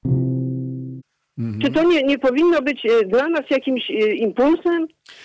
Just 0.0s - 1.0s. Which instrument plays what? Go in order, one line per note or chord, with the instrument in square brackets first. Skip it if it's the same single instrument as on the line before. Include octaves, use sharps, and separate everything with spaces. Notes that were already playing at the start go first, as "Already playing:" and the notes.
[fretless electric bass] C3 E3 F3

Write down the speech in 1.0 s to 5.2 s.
Mhm. Czy to nie, nie powinno być y, dla nas jakimś y, impulsem?